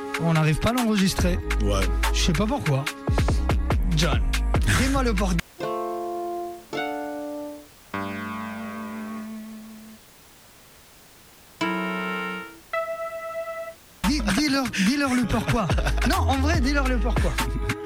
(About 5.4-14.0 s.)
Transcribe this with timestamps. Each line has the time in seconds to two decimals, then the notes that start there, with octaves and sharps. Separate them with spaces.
5.60 A3 F4 C5
6.73 D4 A4 F5 F#5
7.94 G2 A3
11.61 F#3 C4 E4 A4 A#4
12.73 E5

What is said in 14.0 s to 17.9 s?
Dis, dis-leur, le pourquoi. Non, en vrai, dis-leur le pourquoi.